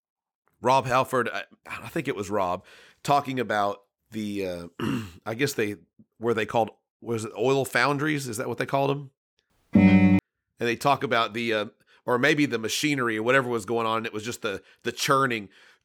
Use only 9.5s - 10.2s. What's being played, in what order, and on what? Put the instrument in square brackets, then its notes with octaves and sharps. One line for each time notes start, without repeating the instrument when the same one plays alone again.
[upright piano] G2 [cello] F#3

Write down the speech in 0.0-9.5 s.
Rob Halford, I, I think it was Rob, talking about the uh, I guess they were they called was it oil foundries? Is that what they called them?